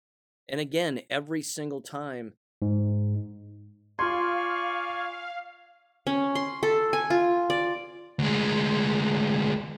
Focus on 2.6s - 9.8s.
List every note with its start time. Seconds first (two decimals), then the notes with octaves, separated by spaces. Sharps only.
2.62 G#2
3.99 F4 D5 F5 G#5 C6 C#6 G#6
6.07 C#4
6.35 C6
6.63 A4
6.93 G#5
7.10 F4
7.50 D5
8.19 D2 G#3